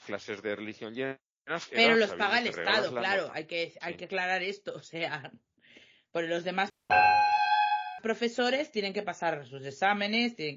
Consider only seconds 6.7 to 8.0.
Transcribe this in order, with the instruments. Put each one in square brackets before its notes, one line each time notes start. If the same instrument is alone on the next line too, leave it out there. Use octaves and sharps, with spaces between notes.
[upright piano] F#5 G6 E7 [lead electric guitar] G#5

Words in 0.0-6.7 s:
clases de religión llenas Pero los paga el Estado, la claro. Hay que, hay Sí. que aclarar esto. O sea, por los demás